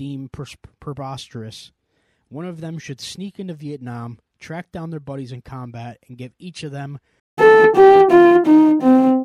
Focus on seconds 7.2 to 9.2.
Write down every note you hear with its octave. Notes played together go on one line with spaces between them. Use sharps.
A4
G4
F4
D#4
C4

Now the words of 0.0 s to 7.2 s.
deem pers- preposterous. One of them should sneak into Vietnam, track down their buddies in combat, and give each of them